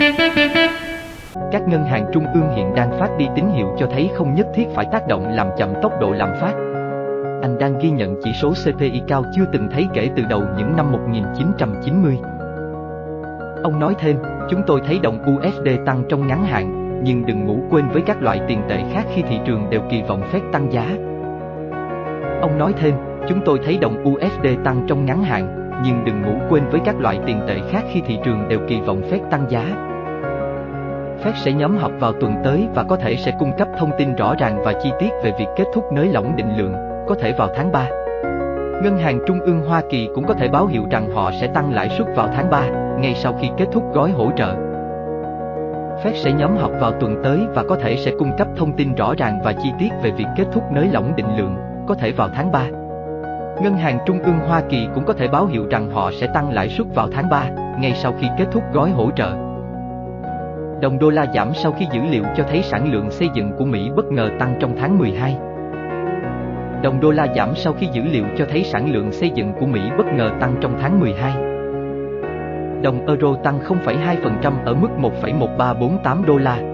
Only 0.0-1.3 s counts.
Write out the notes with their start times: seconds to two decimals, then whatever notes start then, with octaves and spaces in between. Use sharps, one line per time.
0.01 D4
0.19 E4
0.37 D4
0.55 E4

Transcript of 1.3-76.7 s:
các ngân hàng trung ương hiện đang phát đi tín hiệu cho thấy không nhất thiết phải tác động làm chậm tốc độ lạm phát. Anh đang ghi nhận chỉ số CPI cao chưa từng thấy kể từ đầu những năm 1990. Ông nói thêm, chúng tôi thấy đồng USD tăng trong ngắn hạn, nhưng đừng ngủ quên với các loại tiền tệ khác khi thị trường đều kỳ vọng phép tăng giá. Ông nói thêm, chúng tôi thấy đồng USD tăng trong ngắn hạn, nhưng đừng ngủ quên với các loại tiền tệ khác khi thị trường đều kỳ vọng phép tăng giá. Fed sẽ nhóm họp vào tuần tới và có thể sẽ cung cấp thông tin rõ ràng và chi tiết về việc kết thúc nới lỏng định lượng, có thể vào tháng 3. Ngân hàng Trung ương Hoa Kỳ cũng có thể báo hiệu rằng họ sẽ tăng lãi suất vào tháng 3, ngay sau khi kết thúc gói hỗ trợ. Fed sẽ nhóm họp vào tuần tới và có thể sẽ cung cấp thông tin rõ ràng và chi tiết về việc kết thúc nới lỏng định lượng, có thể vào tháng 3. Ngân hàng Trung ương Hoa Kỳ cũng có thể báo hiệu rằng họ sẽ tăng lãi suất vào tháng 3, ngay sau khi kết thúc gói hỗ trợ. Đồng đô la giảm sau khi dữ liệu cho thấy sản lượng xây dựng của Mỹ bất ngờ tăng trong tháng 12. Đồng đô la giảm sau khi dữ liệu cho thấy sản lượng xây dựng của Mỹ bất ngờ tăng trong tháng 12. Đồng euro tăng 0,2% ở mức 1,1348 đô la,